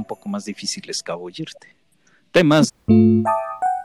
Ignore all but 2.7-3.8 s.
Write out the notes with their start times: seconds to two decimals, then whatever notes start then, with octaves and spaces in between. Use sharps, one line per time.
2.88 G#2 A3 F4
3.25 E5 G5 A5 D6 D#6
3.62 F#5 G5